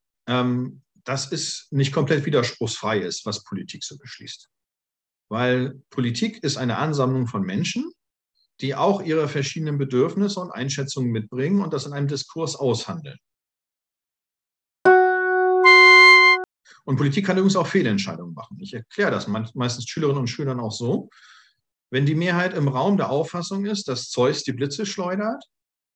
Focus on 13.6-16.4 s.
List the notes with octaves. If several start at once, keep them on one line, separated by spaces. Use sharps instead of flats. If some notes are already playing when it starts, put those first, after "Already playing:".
F#4
C6